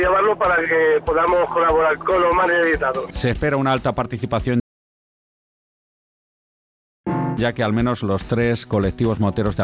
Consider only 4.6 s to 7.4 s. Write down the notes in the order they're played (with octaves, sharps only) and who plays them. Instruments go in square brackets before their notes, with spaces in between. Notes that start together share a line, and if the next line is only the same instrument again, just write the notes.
[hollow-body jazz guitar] C3 D#3 C#4 [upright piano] F3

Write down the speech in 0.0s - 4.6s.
llevarlo para que podamos colaborar con los más necesitados. Se espera una alta participación